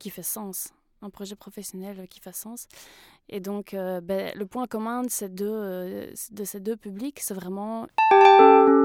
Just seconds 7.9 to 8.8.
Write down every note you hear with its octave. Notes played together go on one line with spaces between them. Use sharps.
A5
G4 G5
A5
G5
C#4 A4
C#4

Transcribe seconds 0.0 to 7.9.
qui fait sens un projet professionnel qui fasse sens. Et donc, euh, ben, le point commun de ces deux, euh, de ces deux publics, c'est vraiment